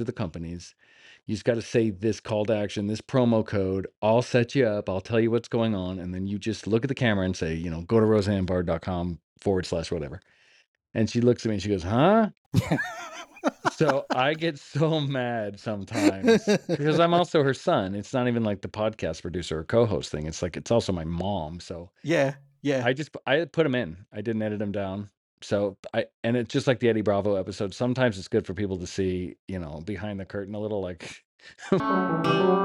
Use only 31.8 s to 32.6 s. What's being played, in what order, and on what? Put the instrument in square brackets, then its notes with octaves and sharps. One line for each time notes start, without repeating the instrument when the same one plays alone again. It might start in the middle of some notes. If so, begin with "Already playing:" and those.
Already playing: [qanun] A3 C#4
[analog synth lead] G3
F#3
E3
[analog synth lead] E3 [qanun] G3
[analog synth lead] F#3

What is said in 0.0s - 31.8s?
the companies you just got to say this call to action this promo code i'll set you up i'll tell you what's going on and then you just look at the camera and say you know go to roseannebarr.com forward slash whatever and she looks at me and she goes huh so I get so mad sometimes because I'm also her son. It's not even like the podcast producer or co-host thing. It's like it's also my mom. So yeah, yeah. I just I put him in. I didn't edit him down. So I and it's just like the Eddie Bravo episode. Sometimes it's good for people to see, you know, behind the curtain a little, like